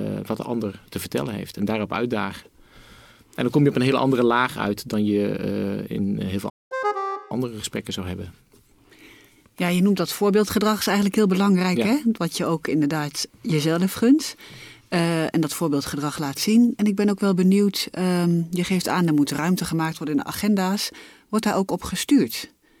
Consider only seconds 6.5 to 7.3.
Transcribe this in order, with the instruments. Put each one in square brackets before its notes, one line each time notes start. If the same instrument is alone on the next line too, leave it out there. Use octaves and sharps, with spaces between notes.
[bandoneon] C5
G#4
G4